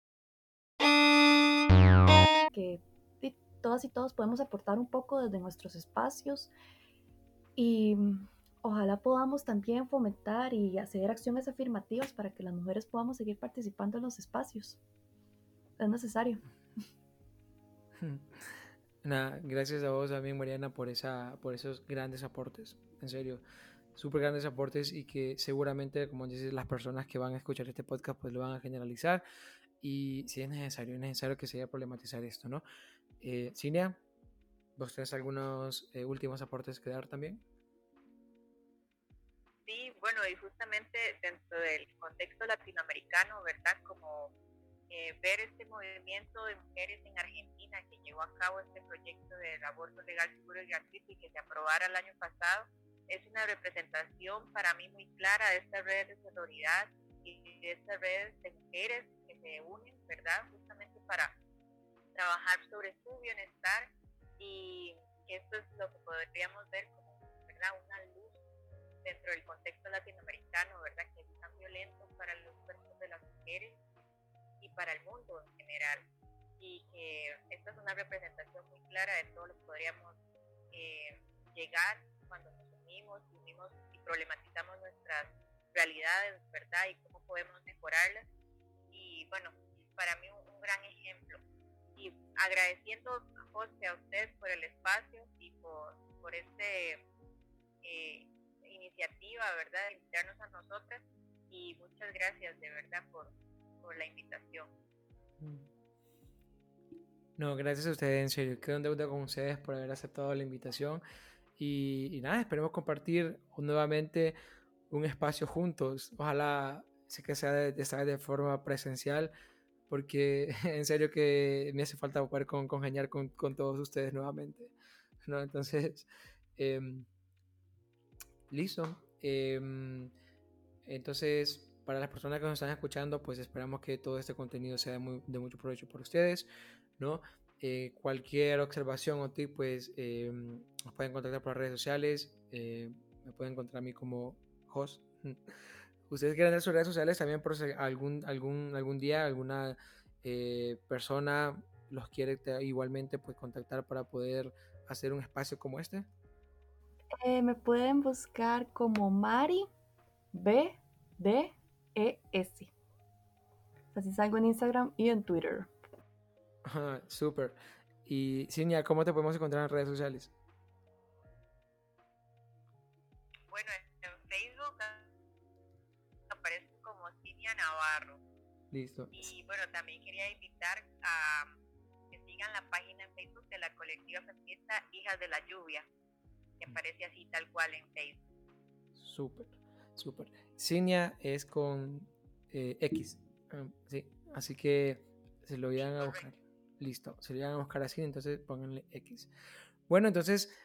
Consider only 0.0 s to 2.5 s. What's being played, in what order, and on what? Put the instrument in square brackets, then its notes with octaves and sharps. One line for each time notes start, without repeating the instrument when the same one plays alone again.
[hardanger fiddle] D4 D#6
[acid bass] F#2
[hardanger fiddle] D#4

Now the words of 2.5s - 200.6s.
que todas y todos podemos aportar un poco desde nuestros espacios y ojalá podamos también fomentar y hacer acciones afirmativas para que las mujeres podamos seguir participando en los espacios. Es necesario. Nada, gracias a vos también, Mariana, por, esa, por esos grandes aportes. En serio, súper grandes aportes y que seguramente, como dices, las personas que van a escuchar este podcast pues lo van a generalizar y si es necesario, es necesario que se vaya a problematizar esto, ¿no? Eh, Cinia, ¿vos tenés algunos eh, últimos aportes que dar también? Sí, bueno, y justamente dentro del contexto latinoamericano, ¿verdad? Como eh, ver este movimiento de mujeres en Argentina que llevó a cabo este proyecto del aborto legal, seguro y gratuito y que se aprobara el año pasado, es una representación para mí muy clara de estas redes de solidaridad y de estas redes de mujeres que se unen, ¿verdad? Justamente para trabajar sobre su bienestar y esto es lo que podríamos ver como. Una luz dentro del contexto latinoamericano, ¿verdad? Que es tan violento para los cuerpos de las mujeres y para el mundo en general. Y que esta es una representación muy clara de todo lo que podríamos eh, llegar cuando nos unimos, unimos y problematizamos nuestras realidades, ¿verdad? Y cómo podemos mejorarlas. Y bueno, para mí un, gran ejemplo. Y agradeciendo José, a ustedes por el espacio y por, por esta eh, iniciativa, ¿verdad? De invitarnos a nosotras. Y muchas gracias de verdad por, por la invitación. No, gracias a ustedes, en serio. Quedo en deuda con ustedes por haber aceptado la invitación. Y, y nada, esperemos compartir nuevamente un espacio juntos. Ojalá sé que sea de, de, de forma presencial, porque en serio que me hace falta poder con, congeniar con, con, todos ustedes nuevamente. ¿no? Entonces, eh, listo. Eh, entonces, para las personas que nos están escuchando, pues esperamos que todo este contenido sea de, mucho provecho para ustedes, ¿no? Eh, cualquier observación o tip, pues eh, nos pueden contactar por las redes sociales. Eh, me pueden encontrar a mí como host ustedes quieren dar sus redes sociales también por algún, algún, algún día, alguna eh, persona los quiere igualmente pues contactar para poder hacer un espacio como este. Me pueden buscar como Mari B D E S. Así salgo en Instagram y en Twitter. Súper. Y Cinia, ¿cómo te podemos encontrar en redes sociales? Bueno, en Facebook aparece como Cinia Navarro. Listo. Y bueno, también quería invitar a que sigan la página en Facebook de la colectiva feminista Hijas de la Lluvia, que mm. aparece así tal cual en Facebook. Súper, súper. Cinia es con eh, X. Ah, sí, así que se lo voy a buscar. Listo, se lo iban a buscar así, entonces pónganle X. Bueno, entonces,